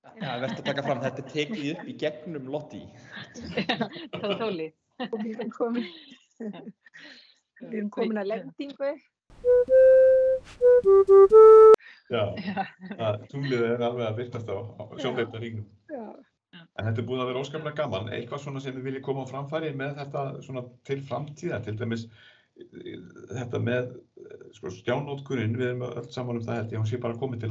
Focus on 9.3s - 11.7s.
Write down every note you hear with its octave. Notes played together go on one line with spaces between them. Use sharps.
B4
C5
B4
G4
G4
A4